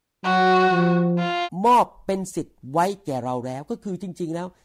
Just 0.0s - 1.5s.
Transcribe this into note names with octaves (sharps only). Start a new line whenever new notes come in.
F#3 F#4
F3
F4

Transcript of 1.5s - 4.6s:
มอบเป็นสิทธิ์ไว้แก่เราแล้ว ก็คือจริง ๆ แล้ว